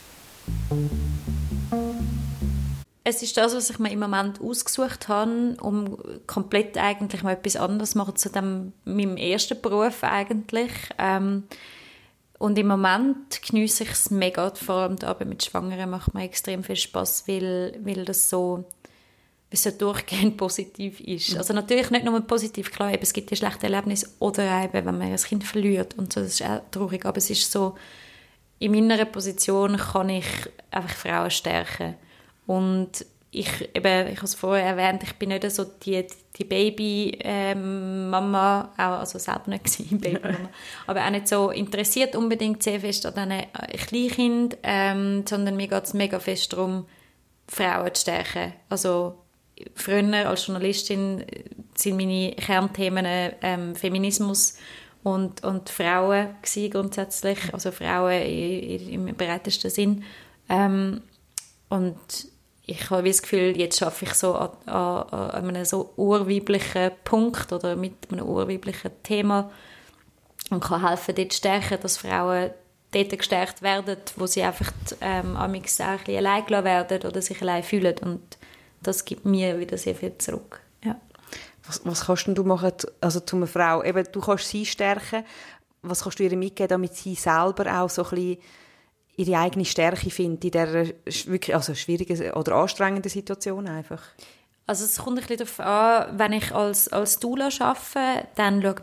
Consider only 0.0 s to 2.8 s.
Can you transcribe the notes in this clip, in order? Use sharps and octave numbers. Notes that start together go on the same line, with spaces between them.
A1
D3
D2
D2
C#2
A#3
C#2
C#2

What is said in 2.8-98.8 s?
es ist das, was ich mir im Moment ausgesucht habe, um komplett eigentlich mal etwas anderes zu machen zu dem, meinem ersten Beruf eigentlich. Ähm, und im Moment genieße ich es mega, vor allem die Arbeit mit Schwangeren macht mir extrem viel Spaß, weil, weil das so, weil so durchgehend positiv ist. Mhm. Also natürlich nicht nur positiv, klar, eben, es gibt ja schlechte Erlebnisse oder eben, wenn man ein Kind verliert und so, das ist auch traurig, aber es ist so, in meiner Position kann ich einfach Frauen stärken und ich, eben, ich habe es vorher erwähnt, ich bin nicht so die, die Baby-Mama, ähm, also selber nicht gewesen, Baby-Mama, aber auch nicht so interessiert unbedingt sehr fest an diesen äh, Kleinkind, ähm, sondern mir geht es mega fest darum, Frauen zu stärken. Also früher als Journalistin äh, sind meine Kernthemen ähm, Feminismus und, und Frauen gewesen, grundsätzlich, also Frauen im breitesten Sinn. Ähm, und ich habe das Gefühl, jetzt schaffe ich so an, an, an einem so urweiblichen Punkt oder mit einem urweiblichen Thema und kann helfen, dort stärken, dass Frauen dort gestärkt werden, wo sie einfach ähm, ein bisschen allein gelassen werden oder sich allein fühlen und das gibt mir wieder sehr viel zurück. Ja. Was, was kannst du machen, also zu einer Frau? Eben, du kannst sie stärken. Was kannst du ihr mitgeben, damit sie selber auch so ein bisschen ihre eigene Stärke findet in dieser wirklich, also schwierigen oder anstrengenden Situation einfach? Also es kommt ein bisschen darauf an, wenn ich als, als Doula arbeite, dann schaut